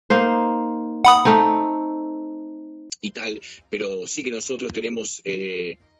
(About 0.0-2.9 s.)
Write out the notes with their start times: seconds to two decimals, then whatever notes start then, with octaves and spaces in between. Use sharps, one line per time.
0.10 A#3 D#4 C5
1.05 F#5 B5 D#6
1.25 A3 C4 D#4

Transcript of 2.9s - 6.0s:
tal, pero sí que nosotros tenemos eh,